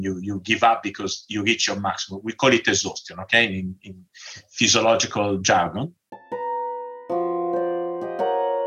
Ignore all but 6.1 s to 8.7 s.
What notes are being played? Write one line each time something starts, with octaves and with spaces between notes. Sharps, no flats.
A5
B4 A#5
F3 F#4
C5 D5
G4 D#5
A#4 C#5 F#5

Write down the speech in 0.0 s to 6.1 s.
You you give up because you reach your maximum. We call it exhaustion, okay, in, in physiological jargon.